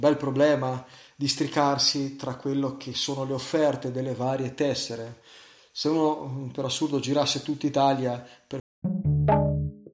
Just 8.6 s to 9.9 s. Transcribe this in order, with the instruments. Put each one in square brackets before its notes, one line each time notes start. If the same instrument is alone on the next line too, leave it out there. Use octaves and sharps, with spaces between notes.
[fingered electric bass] F3 G3
D#2 D3
[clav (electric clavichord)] G#3 D4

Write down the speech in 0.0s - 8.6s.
bel problema districarsi tra quello che sono le offerte delle varie tessere. Se uno per assurdo girasse tutta Italia per